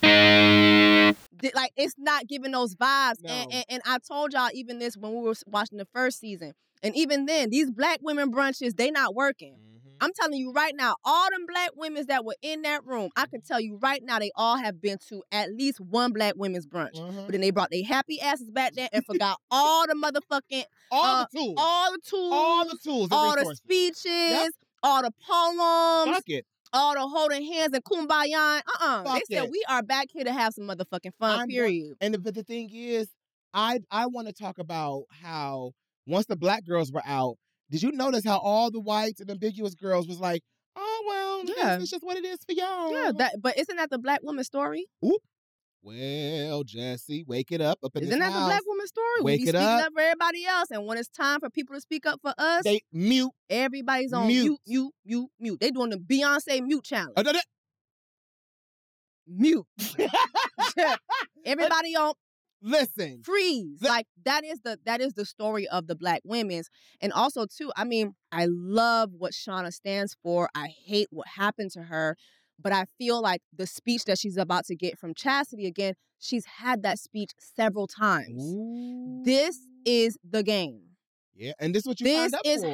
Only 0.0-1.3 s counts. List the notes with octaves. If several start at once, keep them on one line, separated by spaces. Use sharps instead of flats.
G#3 D#4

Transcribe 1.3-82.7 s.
Like it's not giving those vibes. And, No. and and I told y'all even this when we were watching the first season. And even then, these black women brunches, they not working. Mhm. I'm telling you right now, all them black women that were in that room, I can tell you right now, they all have been to at least one black women's brunch. Mhm. But then they brought their happy asses back there and forgot all the motherfucking, all uh, the tools. all the tools, all the tools all the speeches, Yep. all the poems, Fuck it. all the holding hands and kumbaya. Uh-uh. Fuck they said it. we are back here to have some motherfucking fun, I'm- period. And the, but the thing is, I I want to talk about how once the black girls were out, did you notice how all the whites and ambiguous girls was like, oh well, Yeah. it's just what it is for y'all. Yeah, that but isn't that the black woman story? Oop. well, Jessie, wake it up up in Isn't that the black woman story? Wake we be it up. up for everybody else, and when it's time for people to speak up for us, They mute. everybody's on Mute. mute, mute, mute, mute. They doing the Beyonce mute challenge. Mute. Everybody on Listen, freeze. Like that is the that is the story of the black women's. And also too, I mean, I love what Shawna stands for. I hate what happened to her. But I feel like the speech that she's about to get from Chastity again, she's had that speech several times. This is the game. Yeah, and this is what you This up is for.